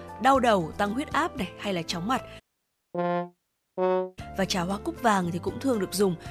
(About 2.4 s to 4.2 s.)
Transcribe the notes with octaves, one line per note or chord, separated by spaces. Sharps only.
F3
F#3